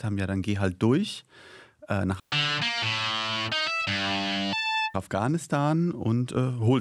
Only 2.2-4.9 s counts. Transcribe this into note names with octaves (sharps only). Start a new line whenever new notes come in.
D3
A#3
A2
D#4
E5
G2
A5